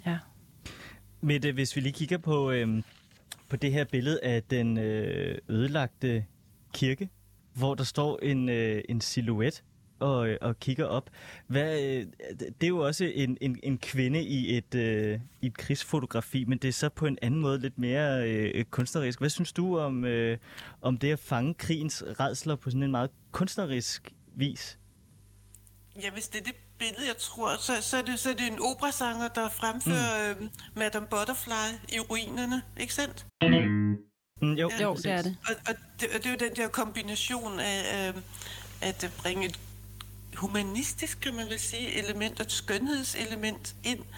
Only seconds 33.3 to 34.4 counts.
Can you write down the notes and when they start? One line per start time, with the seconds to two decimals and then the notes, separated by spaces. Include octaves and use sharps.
33.42 E3
33.47 E2
33.53 E3
33.58 A#2
33.63 G#2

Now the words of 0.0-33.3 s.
Ja. Mette, hvis vi lige kigger på, øh, på det her billede af den øh, ødelagte kirke, hvor der står en, øh, en silhuet og, øh, og kigger op. Hvad, øh, det er jo også en, en, en kvinde i et, øh, i et krigsfotografi, men det er så på en anden måde lidt mere øh, øh kunstnerisk. Hvad synes du om, øh, om det at fange krigens redsler på sådan en meget kunstnerisk vis? Ja, hvis det er det billede, jeg tror, så, så, er, det, så er det en operasanger, der fremfører mm. øh, Madame Butterfly i ruinerne, ikke sandt?